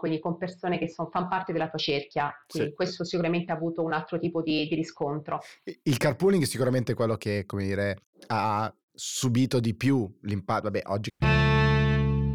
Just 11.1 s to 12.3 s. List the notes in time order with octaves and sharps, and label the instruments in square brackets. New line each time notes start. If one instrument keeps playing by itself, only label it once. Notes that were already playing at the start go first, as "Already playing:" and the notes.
[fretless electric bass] C#2 F3 [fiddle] A3